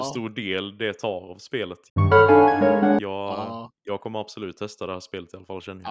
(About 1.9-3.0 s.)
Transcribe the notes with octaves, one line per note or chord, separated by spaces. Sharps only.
G2 D#3 C#6
A4 C#5 F#5 B5 F6
D4 D#4 A4 F5 G#5
G#6
G#3 A#4 C#5
G#3 D4 F#5